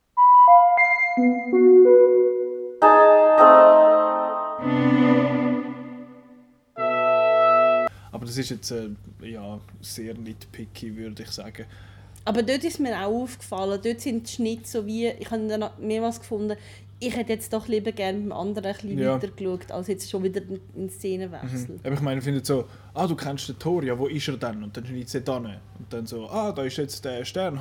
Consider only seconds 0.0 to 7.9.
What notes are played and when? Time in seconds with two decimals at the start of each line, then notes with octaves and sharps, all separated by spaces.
0.17 B5
0.48 F5
0.77 C7
1.17 B3
1.53 F#4
1.85 B4
2.82 D#4 G#4 A5
3.38 A3 C4 D#4 D#5
4.60 C3 B3 D4
6.78 B2 A4 E5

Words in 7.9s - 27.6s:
Aber das ist jetzt äh, ja, sehr nitpicky, würde ich sagen. Aber dort ist mir auch aufgefallen, dort sind die Schnitte so wie, ich habe dann mehrmals gefunden, ich hätte jetzt doch lieber gerne beim anderen ein bisschen Ja. weiter geschaut, als jetzt schon wieder in Szenenwechsel. Aber ich meine, ich finde so, ah, du kennst den Tor, ja, wo ist er denn? Und dann schneidet sie dann. Und dann so, ah, da ist jetzt der Stern,